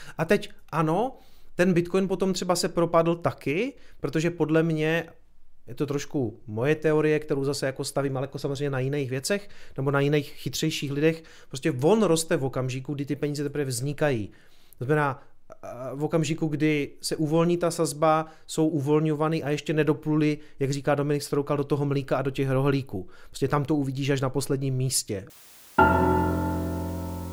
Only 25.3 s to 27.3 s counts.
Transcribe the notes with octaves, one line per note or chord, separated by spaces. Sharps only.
F1 F#3 E5 A5 F6